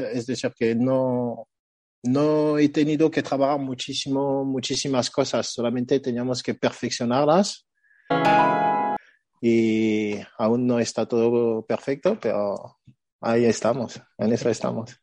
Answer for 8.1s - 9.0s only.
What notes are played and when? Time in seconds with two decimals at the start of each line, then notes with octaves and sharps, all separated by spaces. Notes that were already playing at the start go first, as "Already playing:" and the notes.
Already playing: C#3 E3 C#4 E5 F5
8.25 G#3 G#5
8.39 B5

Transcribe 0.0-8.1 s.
es decir, que no, no he tenido que trabajar muchísimo, muchísimas cosas, solamente teníamos que perfeccionarlas